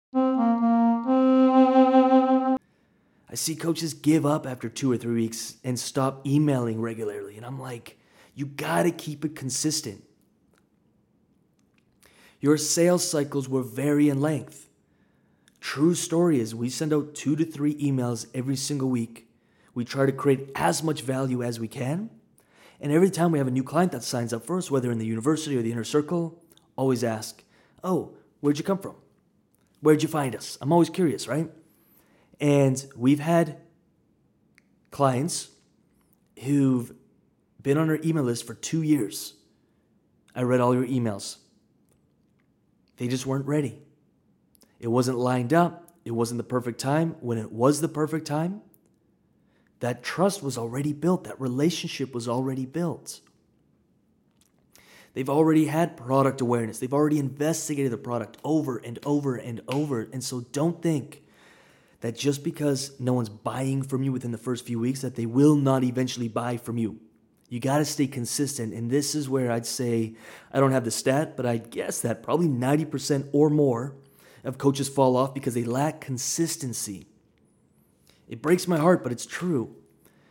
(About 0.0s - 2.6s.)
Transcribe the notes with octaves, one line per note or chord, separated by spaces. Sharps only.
C4
A#3
A#3
C4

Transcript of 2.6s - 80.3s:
I see coaches give up after two or three weeks and stop emailing regularly. And I'm like, you got to keep it consistent. Your sales cycles will vary in length. True story is we send out two to three emails every single week we try to create as much value as we can. And every time we have a new client that signs up for us, whether in the university or the inner circle, always ask, Oh, where'd you come from? Where'd you find us? I'm always curious, right? And we've had clients who've been on our email list for two years. I read all your emails. They just weren't ready. It wasn't lined up. It wasn't the perfect time. When it was the perfect time, that trust was already built, that relationship was already built. They've already had product awareness, they've already investigated the product over and over and over. And so don't think that just because no one's buying from you within the first few weeks that they will not eventually buy from you. You got to stay consistent. And this is where I'd say, I don't have the stat, but I guess that probably 90% or more of coaches fall off because they lack consistency. It breaks my heart, but it's true.